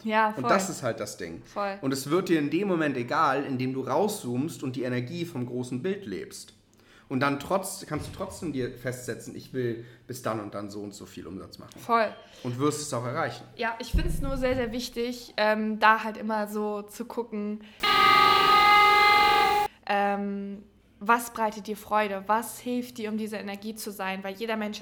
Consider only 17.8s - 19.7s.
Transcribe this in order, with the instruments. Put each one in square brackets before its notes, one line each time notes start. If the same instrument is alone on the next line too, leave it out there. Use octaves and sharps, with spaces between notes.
[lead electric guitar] G4 G#4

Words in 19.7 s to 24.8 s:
ähm, was breitet dir Freude, was hilft dir, um diese Energie zu sein, weil jeder Mensch